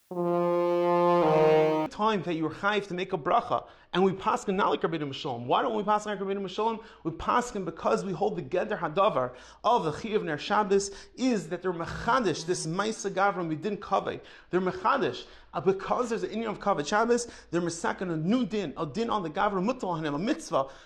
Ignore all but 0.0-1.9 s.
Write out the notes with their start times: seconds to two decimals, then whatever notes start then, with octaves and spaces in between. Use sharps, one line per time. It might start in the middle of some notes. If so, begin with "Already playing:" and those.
0.12 F3
1.23 D#3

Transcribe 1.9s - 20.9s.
time that you're chayv to make a bracha, and we paskin not like Rabbeinu Meshulam. Why don't we paskin like Rabbeinu Meshulam? We pass paskin because we hold the geder hadavar of the chiyav ner Shabbos is that they're mechadish this ma'isa gavram we didn't cover. They're mechadish uh, because there's an Indian of Kavod Shabbos, they're misakin a new din, a din on the Gavra Mutal a mitzvah